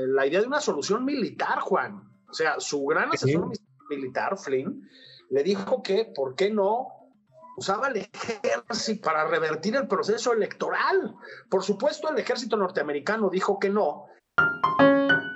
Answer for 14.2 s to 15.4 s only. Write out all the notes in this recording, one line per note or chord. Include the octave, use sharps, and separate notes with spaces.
F6
C6
C#4
F#6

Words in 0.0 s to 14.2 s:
la idea de una solución militar, Juan. O sea, su gran asesor militar, Flynn, le dijo que, ¿por qué no usaba el ejército para revertir el proceso electoral. Por supuesto, el ejército norteamericano dijo que no.